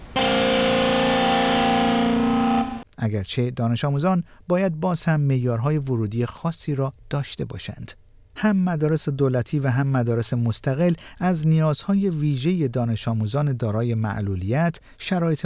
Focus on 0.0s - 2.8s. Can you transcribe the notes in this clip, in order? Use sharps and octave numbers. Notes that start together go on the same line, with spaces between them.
A#3 C4